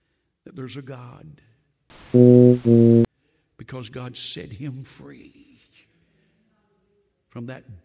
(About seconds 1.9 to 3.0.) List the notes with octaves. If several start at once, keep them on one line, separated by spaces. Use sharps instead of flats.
B2
A#2